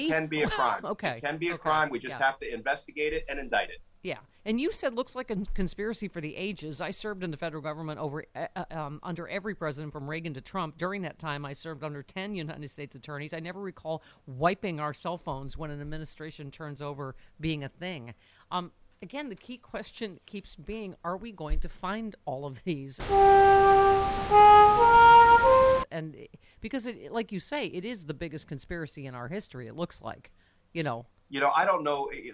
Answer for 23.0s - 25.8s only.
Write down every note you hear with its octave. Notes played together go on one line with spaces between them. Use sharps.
G4
G#4
A#4
C5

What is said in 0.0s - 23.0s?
It can be a crime. Okay. It can be a Okay. crime. We just Yeah. have to investigate it and indict it. Yeah, and you said looks like a conspiracy for the ages. I served in the federal government over uh, uh, um, under every president from Reagan to Trump. During that time, I served under ten United States attorneys. I never recall wiping our cell phones when an administration turns over being a thing. Um, again, the key question keeps being: Are we going to find all of these?